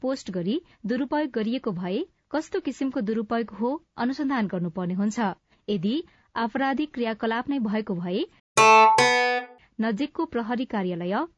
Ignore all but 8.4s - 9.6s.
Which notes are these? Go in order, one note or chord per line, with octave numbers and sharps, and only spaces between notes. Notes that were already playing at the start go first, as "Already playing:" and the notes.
A3
B3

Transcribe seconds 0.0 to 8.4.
पोस्ट गरी दुरूपयोग गरिएको भए कस्तो किसिमको दुरूपयोग हो अनुसन्धान गर्नुपर्ने हुन्छ। यदि आपराधिक क्रियाकलाप नै भएको भए